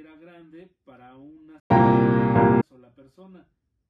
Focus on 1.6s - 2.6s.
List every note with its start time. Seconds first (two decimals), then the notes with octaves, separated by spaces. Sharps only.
1.70 C2 A#2 G3 A#3 G5 A#5
2.35 C2 A#2 G3 A#3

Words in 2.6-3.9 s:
sola persona,